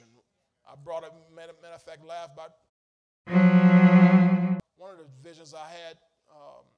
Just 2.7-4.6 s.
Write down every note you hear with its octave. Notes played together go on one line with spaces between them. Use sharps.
F3 F#3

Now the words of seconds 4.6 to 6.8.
one of the visions I had um,